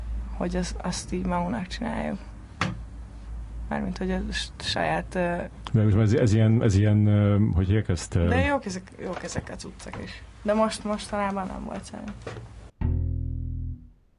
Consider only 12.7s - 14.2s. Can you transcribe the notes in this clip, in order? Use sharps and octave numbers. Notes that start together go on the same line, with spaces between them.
E1